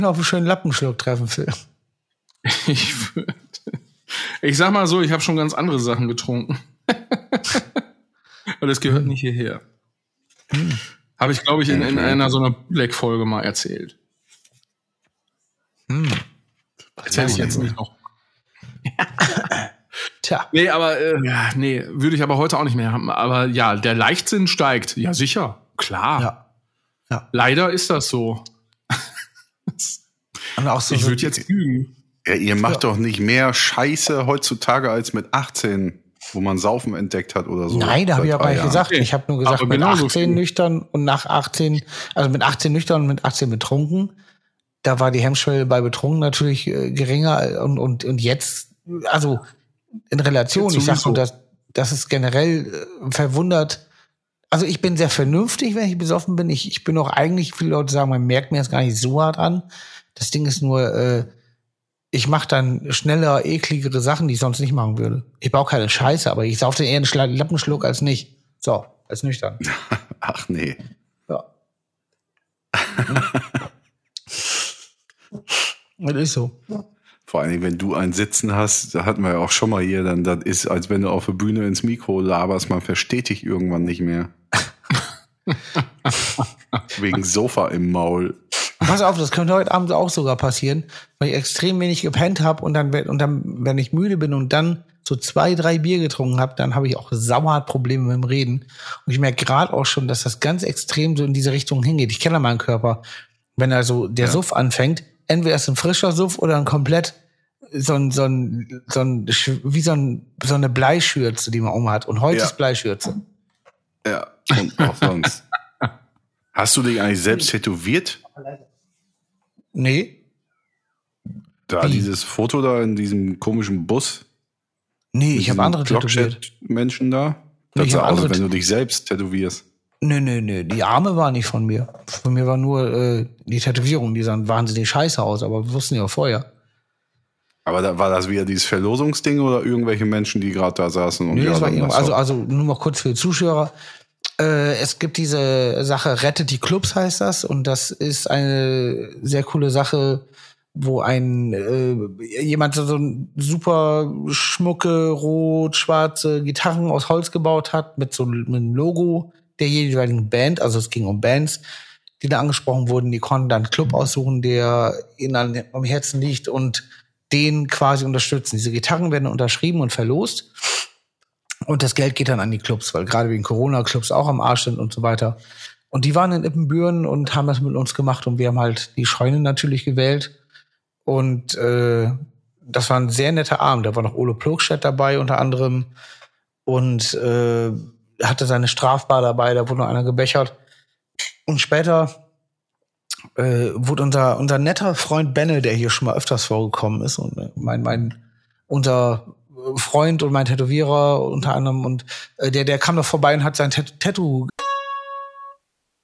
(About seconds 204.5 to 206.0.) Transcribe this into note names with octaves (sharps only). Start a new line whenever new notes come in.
C#5